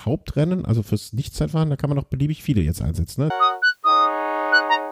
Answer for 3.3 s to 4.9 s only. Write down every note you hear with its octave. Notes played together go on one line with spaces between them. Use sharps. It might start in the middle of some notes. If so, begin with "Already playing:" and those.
Already playing: F#4 A#4 C#5 F#5
D#6
F#6
D#4 G#4 C#5 F#5 D#6
F#6
A#5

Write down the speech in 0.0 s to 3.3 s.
Hauptrennen, also fürs Nichtzeitfahren, da kann man doch beliebig viele jetzt einsetzen, ne?